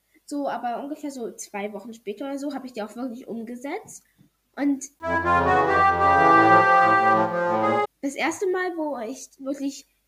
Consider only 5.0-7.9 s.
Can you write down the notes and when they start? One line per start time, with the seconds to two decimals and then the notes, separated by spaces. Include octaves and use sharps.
5.02 F2 E4
5.19 F2
5.24 F4
5.34 C#3
5.46 F#4
5.51 E3
5.67 F2 G4
5.83 F2
5.99 C#3 G4
6.16 E3
6.32 A2
6.49 F3
6.65 F3
6.81 A2
6.97 A2
7.13 F3
7.29 F3
7.46 A2
7.62 A#2 G#4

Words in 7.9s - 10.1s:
das erste Mal, wo ich wirklich